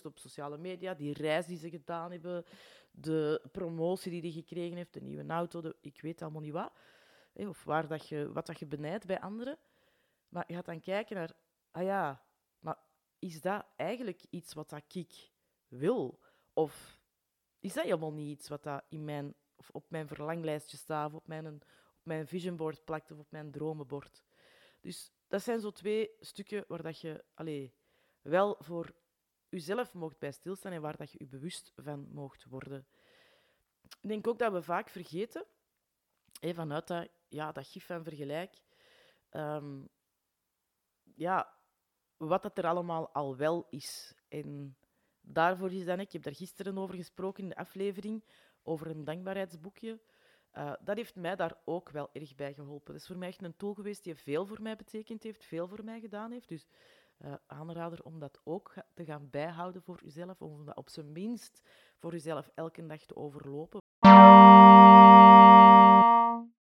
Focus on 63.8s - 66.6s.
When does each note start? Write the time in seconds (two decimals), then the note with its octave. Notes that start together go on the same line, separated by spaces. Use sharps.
64.05 G3 A#3